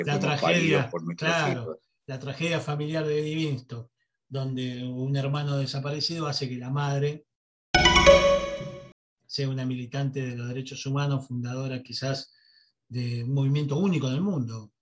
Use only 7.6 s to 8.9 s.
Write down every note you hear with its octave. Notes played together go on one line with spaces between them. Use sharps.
F#5
B5
C#6
C#5